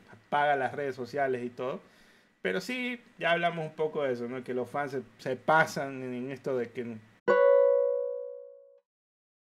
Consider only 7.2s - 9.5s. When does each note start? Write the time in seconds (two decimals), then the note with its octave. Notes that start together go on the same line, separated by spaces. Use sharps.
7.28 B4 C#5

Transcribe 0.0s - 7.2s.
Apaga las redes sociales y todo. Pero sí, ya hablamos un poco de eso, ¿no? Que los fans se, pasan en esto de que